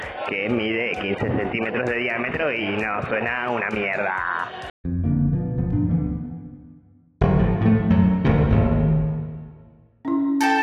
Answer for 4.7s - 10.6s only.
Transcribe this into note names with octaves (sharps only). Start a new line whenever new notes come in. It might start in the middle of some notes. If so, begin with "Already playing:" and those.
F2
F#1 D3 A#3
B2 F3
D#1 F3 B3
G2 D4
D2 E3 A3 B3
G1 F#3
A2 F3
A2 A3
F#2 F#3
E1 D2 A2 C3
G#1 D#2 A2
C#4 E4
A4 G5 A5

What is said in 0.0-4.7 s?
que mide 15 centímetros de diámetro y no suena una mierda.